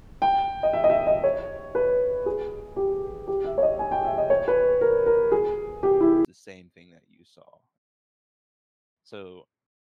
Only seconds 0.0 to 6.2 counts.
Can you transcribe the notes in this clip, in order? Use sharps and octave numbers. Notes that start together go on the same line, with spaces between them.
G5
D#5
E5
D#5
E5
D#5
C#5
B4
G#4
G4
G4
E5
C#5
D#5
G#5
G5
E5
D#5
C#5
B4
A#4
A#4
G#4
G4
E4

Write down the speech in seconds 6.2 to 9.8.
the same thing that you saw so